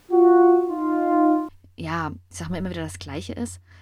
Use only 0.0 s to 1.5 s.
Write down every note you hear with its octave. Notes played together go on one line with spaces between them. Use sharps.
F4 F#4
D#4 F4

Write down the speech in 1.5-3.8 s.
ja, ich sag mal immer wieder das Gleiche ist.